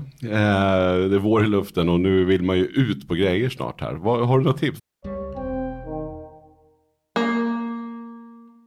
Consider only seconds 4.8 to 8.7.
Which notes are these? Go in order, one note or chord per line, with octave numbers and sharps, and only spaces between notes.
C#2 G3 C#5
E1 C4 G5
D#3
A#3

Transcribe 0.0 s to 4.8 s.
eh, det är vår i luften och nu vill man ju ut på grejer snart här. Har du några tips?